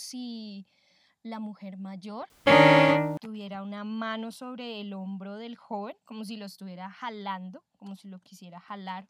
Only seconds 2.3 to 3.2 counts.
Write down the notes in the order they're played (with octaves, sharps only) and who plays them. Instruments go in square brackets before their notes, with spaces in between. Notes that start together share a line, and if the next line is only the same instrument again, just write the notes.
[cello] D#3 D4 [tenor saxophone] C#4